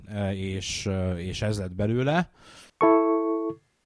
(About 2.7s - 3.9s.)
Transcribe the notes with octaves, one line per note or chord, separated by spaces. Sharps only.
E4 A4 C#6